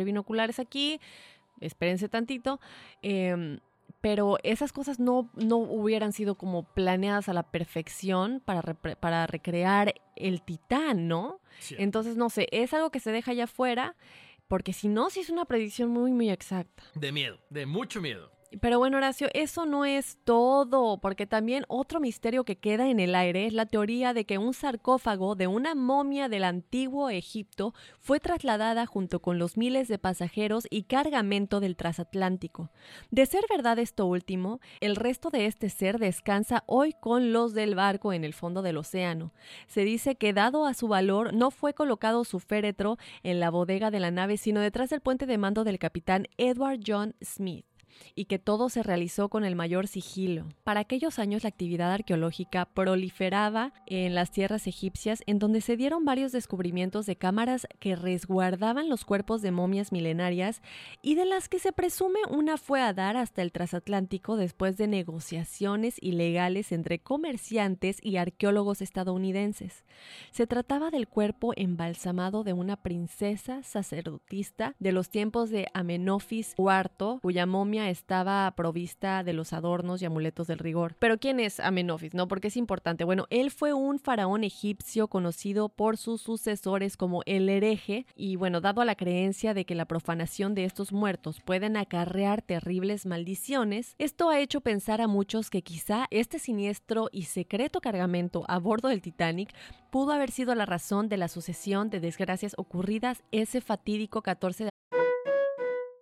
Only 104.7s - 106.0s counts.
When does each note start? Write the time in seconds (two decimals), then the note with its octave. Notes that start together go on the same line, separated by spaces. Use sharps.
104.93 B4
105.26 C#5
105.59 B4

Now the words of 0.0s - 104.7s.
binoculares aquí, espérense tantito. Em, pero esas cosas no, no hubieran sido como planeadas a la perfección para, para recrear el titán, ¿no? Entonces, no sé, es algo que se deja allá afuera, porque si no, sí es una predicción muy, muy exacta. De miedo, de mucho miedo. Pero bueno, Horacio, eso no es todo, porque también otro misterio que queda en el aire es la teoría de que un sarcófago de una momia del antiguo Egipto fue trasladada junto con los miles de pasajeros y cargamento del transatlántico. De ser verdad esto último, el resto de este ser descansa hoy con los del barco en el fondo del océano. Se dice que dado a su valor no fue colocado su féretro en la bodega de la nave, sino detrás del puente de mando del capitán Edward John Smith y que todo se realizó con el mayor sigilo. Para aquellos años la actividad arqueológica proliferaba en las tierras egipcias en donde se dieron varios descubrimientos de cámaras que resguardaban los cuerpos de momias milenarias y de las que se presume una fue a dar hasta el transatlántico después de negociaciones ilegales entre comerciantes y arqueólogos estadounidenses. Se trataba del cuerpo embalsamado de una princesa sacerdotista de los tiempos de Amenofis IV, cuya momia estaba provista de los adornos y amuletos del rigor. Pero ¿quién es Amenofis? No, porque es importante. Bueno, él fue un faraón egipcio conocido por sus sucesores como el hereje y bueno, dado a la creencia de que la profanación de estos muertos pueden acarrear terribles maldiciones, esto ha hecho pensar a muchos que quizá este siniestro y secreto cargamento a bordo del Titanic pudo haber sido la razón de la sucesión de desgracias ocurridas ese fatídico 14 de